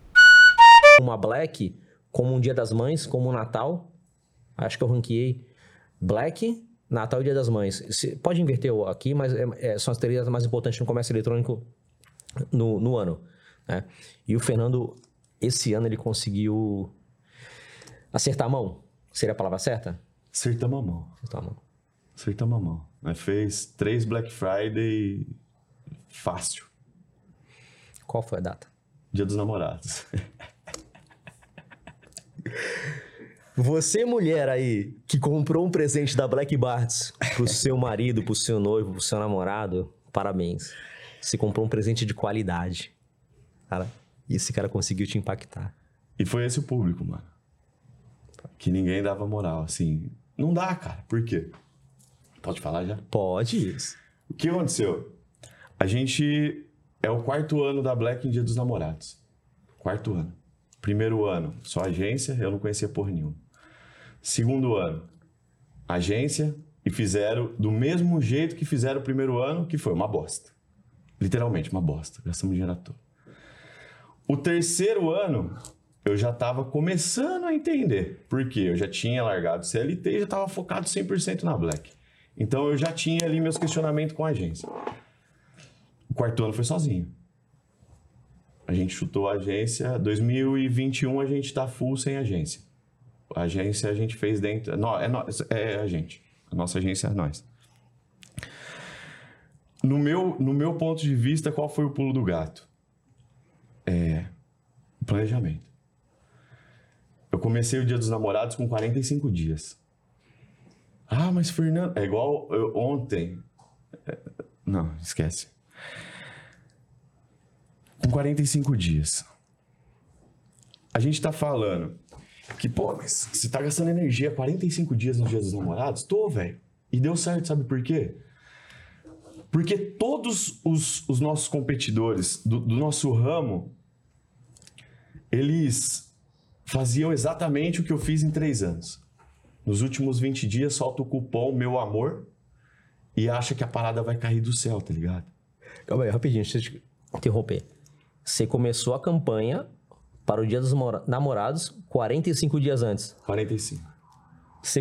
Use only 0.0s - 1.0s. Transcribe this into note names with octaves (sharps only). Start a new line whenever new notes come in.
F#6
A#5
D5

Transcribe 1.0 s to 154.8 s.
uma Black, como um Dia das Mães, como um Natal. Acho que eu ranqueei Black, Natal e Dia das Mães. Você pode inverter aqui, mas é- é- são as três datas mais importantes no comércio eletrônico no, no ano. né? E o Fernando, esse ano, ele conseguiu acertar a mão. Seria a palavra certa? Acertamos a mão. Acertar a mão. Acertamos a mão. Mas fez três Black Friday fácil. Qual foi a data? Dia dos namorados. Você, mulher aí, que comprou um presente da Black Barts pro seu marido, pro seu noivo, pro seu namorado, parabéns. Você comprou um presente de qualidade. Cara, e esse cara conseguiu te impactar. E foi esse o público, mano. Que ninguém dava moral, assim. Não dá, cara. Por quê? Pode falar já? Pode isso. O que aconteceu? A gente é o quarto ano da Black em Dia dos Namorados. Quarto ano. Primeiro ano, só agência, eu não conhecia porra nenhuma. Segundo ano, agência e fizeram do mesmo jeito que fizeram o primeiro ano, que foi uma bosta. Literalmente, uma bosta. Gastamos dinheiro à toa. O terceiro ano, eu já estava começando a entender. Por quê? Eu já tinha largado CLT e já estava focado 100% na Black. Então eu já tinha ali meus questionamentos com a agência. O quarto ano foi sozinho. A gente chutou a agência. 2021 a gente tá full sem agência. A agência a gente fez dentro. Não, é, nós- é a gente. A nossa agência é nós. No meu, no meu ponto de vista, qual foi o pulo do gato? É. Planejamento. Comecei o Dia dos Namorados com 45 dias. Ah, mas Fernando. É igual eu- ontem. É, Não, esquece. Com 45 dias. A gente tá falando que, pô, mas você tá gastando energia 45 dias no Dia dos Namorados? Tô, velho. E deu certo, sabe por quê? Porque todos os, os nossos competidores do, do nosso ramo, eles faziam exatamente o que eu fiz em três anos. Nos últimos 20 dias, solta o cupom Meu Amor e acha que a parada vai cair do céu, tá ligado? Calma aí, rapidinho, deixa eu te interromper. Você começou a campanha para o Dia dos Mora- Namorados 45 dias antes. 45. Você